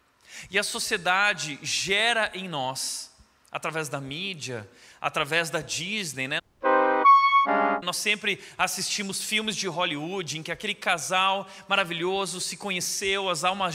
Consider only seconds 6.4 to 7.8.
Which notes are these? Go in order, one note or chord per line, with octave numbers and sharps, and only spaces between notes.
C4 D#4 G4 B4 C5
C#6
G3 G#3 C#4 D4 D#5 F5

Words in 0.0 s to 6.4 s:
e a sociedade gera em nós, através da mídia, através da Disney, né?